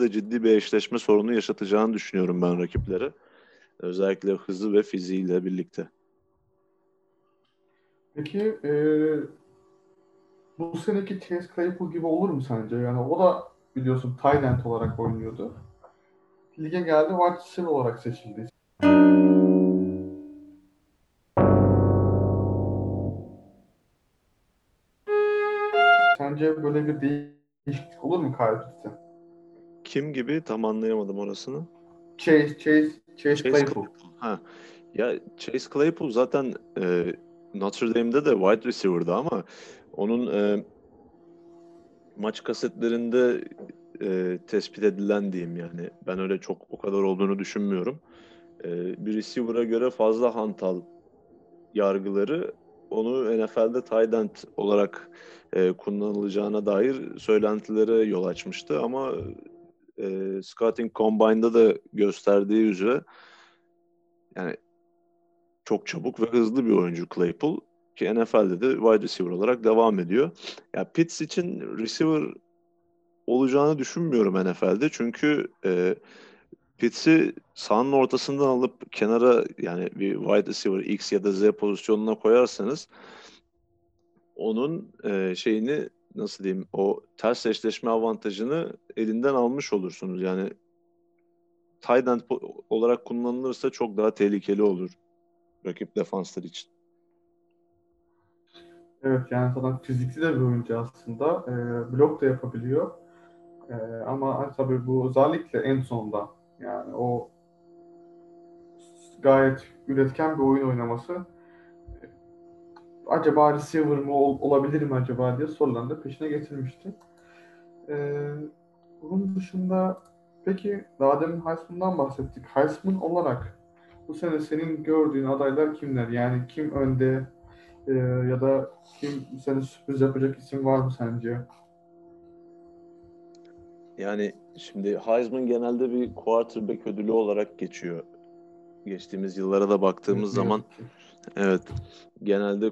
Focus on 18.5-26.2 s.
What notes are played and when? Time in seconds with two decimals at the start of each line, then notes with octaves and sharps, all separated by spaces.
18.83 F#2 D4 D#4
21.37 G1 C2 F#3
25.09 G#4
25.76 F5